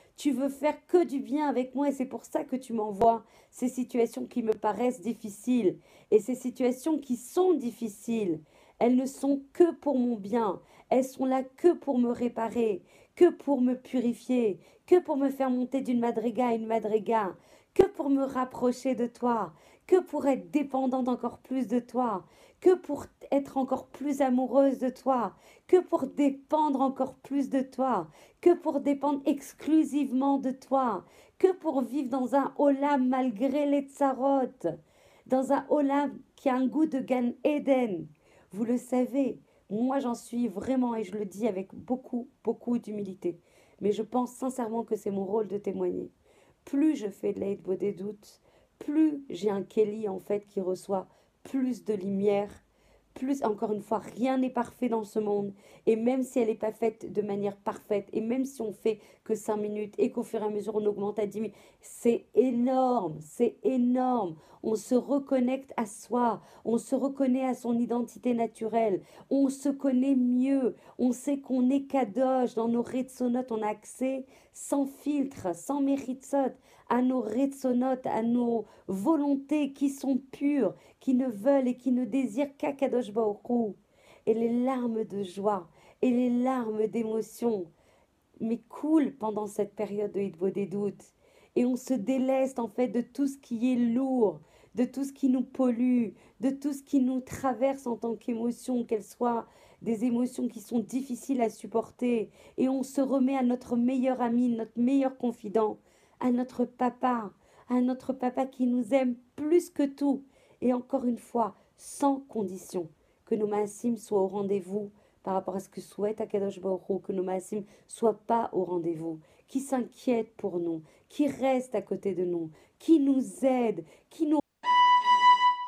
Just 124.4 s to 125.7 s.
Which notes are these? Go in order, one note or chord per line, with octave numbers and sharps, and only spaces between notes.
B5
B5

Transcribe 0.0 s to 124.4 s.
Tu veux faire que du bien avec moi et c'est pour ça que tu m'envoies ces situations qui me paraissent difficiles. Et ces situations qui sont difficiles, Elles ne sont que pour mon bien. Elles sont là que pour me réparer, que pour me purifier, que pour me faire monter d'une madriga à une madriga, que pour me rapprocher de toi, que pour être dépendante encore plus de toi, que pour être encore plus amoureuse de toi, que pour dépendre encore plus de toi, que pour dépendre exclusivement de toi, que pour vivre dans un olam malgré les tsarotes, dans un olam qui a un goût de Gan Eden. Vous le savez, moi j'en suis vraiment et je le dis avec beaucoup, beaucoup d'humilité. Mais je pense sincèrement que c'est mon rôle de témoigner. Plus je fais de l'aide des doutes, plus j'ai un Kelly en fait qui reçoit plus de lumière, plus, encore une fois, rien n'est parfait dans ce monde. Et même si elle n'est pas faite de manière parfaite, et même si on fait que 5 minutes et qu'au fur et à mesure on augmente à 10 minutes, c'est énorme, c'est énorme. On se reconnecte à soi, on se reconnaît à son identité naturelle, on se connaît mieux, on sait qu'on est kadosh. Dans nos retsonotes, on a accès sans filtre, sans méritsot, à nos retsonotes, à nos volontés qui sont pures, qui ne veulent et qui ne désirent qu'à kadosh et les larmes de joie et les larmes d'émotion mais coulent pendant cette période de Hitbo des doutes. Et on se déleste en fait de tout ce qui est lourd, de tout ce qui nous pollue, de tout ce qui nous traverse en tant qu'émotion, qu'elles soient des émotions qui sont difficiles à supporter. Et on se remet à notre meilleur ami, notre meilleur confident, à notre papa, à notre papa qui nous aime plus que tout. Et encore une fois, sans condition que nos maasim soient au rendez-vous par rapport à ce que souhaite Akadosh Baruch que nos maasim soient pas au rendez-vous, qui s'inquiète pour nous, qui reste à côté de nous, qui nous aide, qui nous